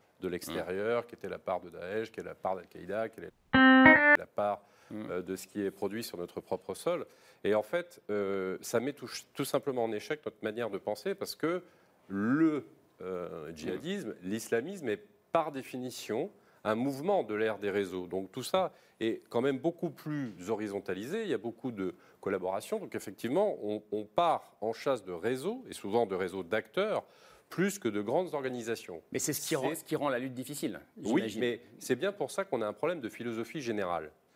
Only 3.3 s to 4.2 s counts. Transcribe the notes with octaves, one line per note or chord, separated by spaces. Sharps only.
C4
D#4
D4